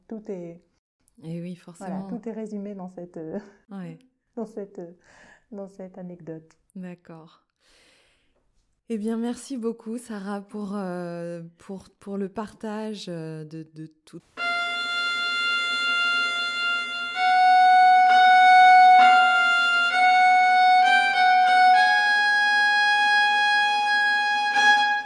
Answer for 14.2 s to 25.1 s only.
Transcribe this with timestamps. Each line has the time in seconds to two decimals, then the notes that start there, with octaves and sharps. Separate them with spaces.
14.39 F5
17.15 F#5
18.08 F#5
18.99 F5
19.92 F#5
20.84 G5
21.15 F#5
21.45 F#5
21.76 G#5
24.53 G#5